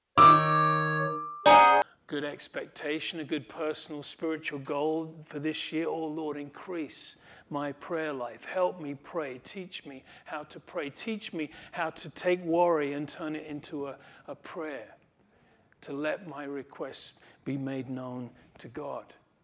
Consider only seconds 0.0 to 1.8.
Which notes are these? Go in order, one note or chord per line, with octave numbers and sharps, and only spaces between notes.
D#3 C#5 D6 E6
C#4 G#4 C5 D5 F#5 G#5 A#5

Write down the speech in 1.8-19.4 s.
good expectation, a good personal spiritual goal for this year. Oh Lord, increase my prayer life. Help me pray. Teach me how to pray. Teach me how to take worry and turn it into a, a prayer, to let my requests be made known to God.